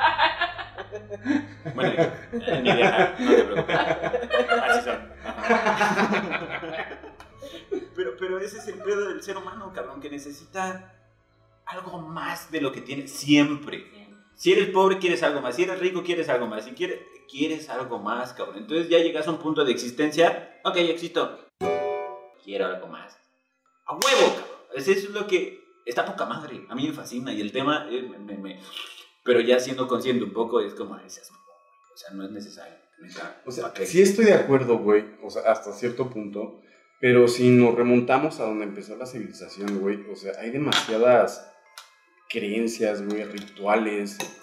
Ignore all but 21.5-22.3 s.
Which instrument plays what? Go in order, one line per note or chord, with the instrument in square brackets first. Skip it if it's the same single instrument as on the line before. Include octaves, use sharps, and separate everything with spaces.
[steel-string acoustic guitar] F#4 G#4 B4 D5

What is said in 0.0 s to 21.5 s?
Bueno, eh, ni viajar, no te preocupes. Así son. Pero, pero ese es el pedo del ser humano, cabrón, que necesita algo más de lo que tiene siempre. Si eres pobre, quieres algo más. Si eres rico, quieres algo más. Si quieres, quieres algo más, cabrón. Entonces ya llegas a un punto de existencia. Ok, existo.